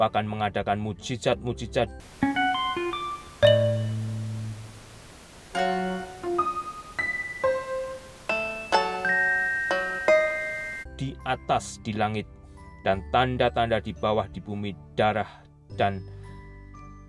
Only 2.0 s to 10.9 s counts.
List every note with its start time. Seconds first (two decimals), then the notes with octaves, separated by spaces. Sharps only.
2.23 C#4
2.36 F#5
2.54 C6
2.77 F4
2.93 D6
3.43 A2 D5 D#5 F#7
5.55 F#3 F4 F#4 F#5
6.23 F4
6.38 D#6
6.99 B6
7.44 C5
8.29 A3 E7
8.72 F#3 A4 A5
9.05 G6 A#6
9.71 F#3
10.08 D#5 C7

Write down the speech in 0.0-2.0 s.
akan mengadakan mujizat-mujizat